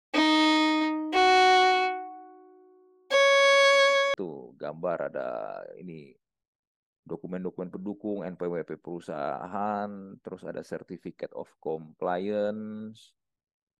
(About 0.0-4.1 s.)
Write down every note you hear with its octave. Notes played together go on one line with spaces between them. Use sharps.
D#4
F#4
C#5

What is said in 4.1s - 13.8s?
tuh gambar ada ini dokumen-dokumen pendukung, NPWP perusahaan, terus ada Certificate of Compliance.